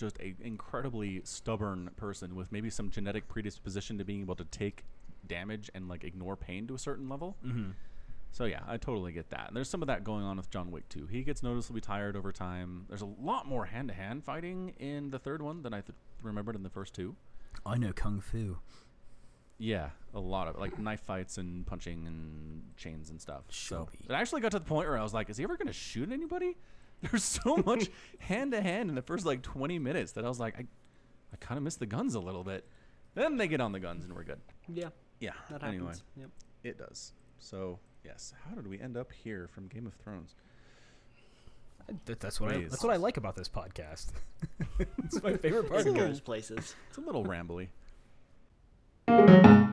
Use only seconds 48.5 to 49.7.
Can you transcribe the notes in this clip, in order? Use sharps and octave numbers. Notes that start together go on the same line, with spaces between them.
A#3
G#3
F#3
G#2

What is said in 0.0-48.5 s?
just a incredibly stubborn person with maybe some genetic predisposition to being able to take damage and like ignore pain to a certain level. Mm-hmm. So yeah, I totally get that. And there's some of that going on with John Wick too. He gets noticeably tired over time. There's a lot more hand-to-hand fighting in the third one than I th- remembered in the first two. I know kung fu. Yeah, a lot of like knife fights and punching and chains and stuff. Show so it actually got to the point where I was like, is he ever going to shoot anybody? There's so much hand to hand in the first like 20 minutes that I was like, I, I kind of missed the guns a little bit. Then they get on the guns and we're good. Yeah, Yeah. that anyway, happens. Yep. it does. So yes, how did we end up here from Game of Thrones? That, that's what I, that's what I like about this podcast. it's my favorite part. It of it. goes places. It's a little rambly.